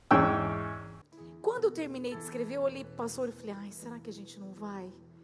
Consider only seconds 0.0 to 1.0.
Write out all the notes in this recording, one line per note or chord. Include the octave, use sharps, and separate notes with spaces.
E2 G#2 C#4 G5 E6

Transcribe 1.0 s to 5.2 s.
Quando eu terminei de escrever, eu olhei para o pastor e falei: ai, será que a gente não vai?